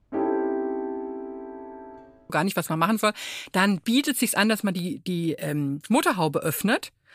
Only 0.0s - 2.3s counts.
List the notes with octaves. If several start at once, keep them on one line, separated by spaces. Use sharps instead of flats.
C4 C#4 D#4 E4 G4 A4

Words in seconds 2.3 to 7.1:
gar nicht, was man machen soll, dann bietet sich an, dass man die die ähm, Motorhaube öffnet,